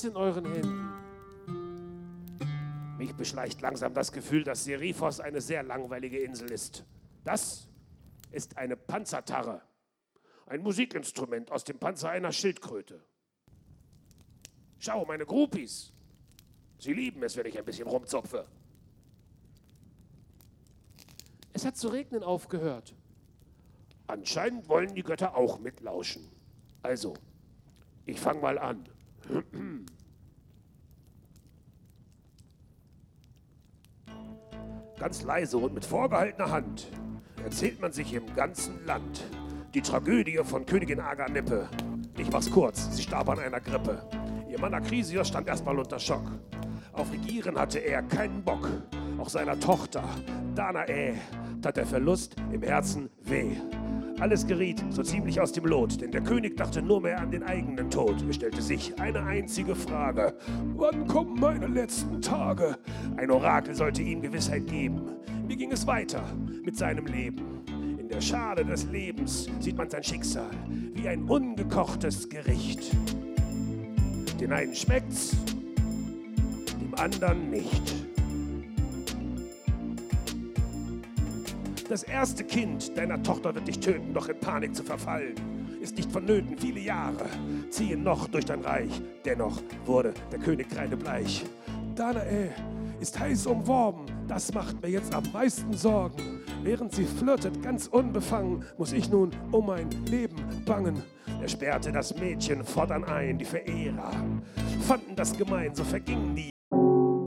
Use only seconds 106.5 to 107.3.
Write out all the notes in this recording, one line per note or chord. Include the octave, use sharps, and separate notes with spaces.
C#3 F#3 C4 F#4